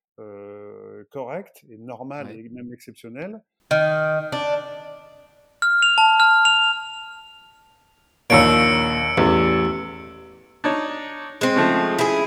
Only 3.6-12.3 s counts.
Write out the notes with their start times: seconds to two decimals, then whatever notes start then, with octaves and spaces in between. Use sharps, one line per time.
3.71 D#3
4.32 D4
5.62 F6
5.82 F7
5.98 A5
6.20 F6
6.45 F7
8.30 A#1 D#2 A#2 C#5 E6 C#7 D7
9.18 A1 E2
10.64 D4 D#4 C#5
11.41 G#3 C4
11.56 C#3 F3 A3
11.99 E4 G#4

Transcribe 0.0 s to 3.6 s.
euh, correctes et normales et même exceptionnelles.